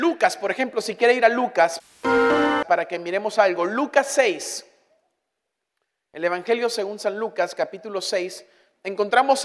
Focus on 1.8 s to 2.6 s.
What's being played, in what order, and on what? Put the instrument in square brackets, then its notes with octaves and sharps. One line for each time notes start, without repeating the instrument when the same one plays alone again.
[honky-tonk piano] C4 [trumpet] A#4
[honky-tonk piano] D4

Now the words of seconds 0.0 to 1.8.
Lucas, por ejemplo, si quiere ir a Lucas